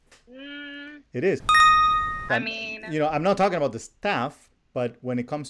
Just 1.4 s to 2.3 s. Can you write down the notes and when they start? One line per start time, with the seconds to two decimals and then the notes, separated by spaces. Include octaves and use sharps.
1.49 D#6
1.55 A#6
1.60 D#6